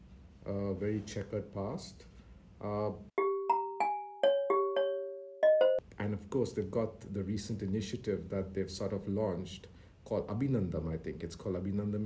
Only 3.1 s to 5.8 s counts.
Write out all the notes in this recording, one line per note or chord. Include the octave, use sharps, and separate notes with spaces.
G4
A#5
G#5
C#5
G4
C#5
D#5
C5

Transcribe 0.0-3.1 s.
a very checkered past. Uh,